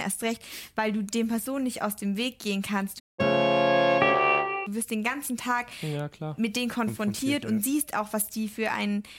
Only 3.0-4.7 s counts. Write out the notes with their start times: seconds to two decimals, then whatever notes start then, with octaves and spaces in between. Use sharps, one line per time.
3.20 C#3 F3 A3 C#5
4.02 D2 G4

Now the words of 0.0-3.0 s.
Erst recht, weil du den Personen nicht aus dem Weg gehen kannst.